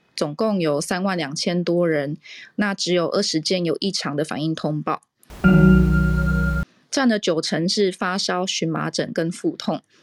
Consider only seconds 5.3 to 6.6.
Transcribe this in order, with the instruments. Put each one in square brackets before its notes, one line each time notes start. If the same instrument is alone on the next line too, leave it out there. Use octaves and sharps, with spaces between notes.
[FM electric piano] B1 D#3 F#3 F6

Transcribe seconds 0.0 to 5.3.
总共有三万两千多人，那只有二十件有异常的反应通报，